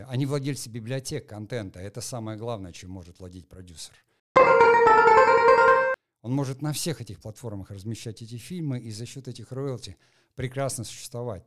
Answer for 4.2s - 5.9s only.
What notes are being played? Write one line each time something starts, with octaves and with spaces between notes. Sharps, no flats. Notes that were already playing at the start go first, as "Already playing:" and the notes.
C5
A#4
A#4
A#4
A4
A#4
A4
C5
A#4
A#4
C5
A#4
C5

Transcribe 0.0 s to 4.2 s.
Они владельцы библиотек контента. Это самое главное, чем может владеть продюсер.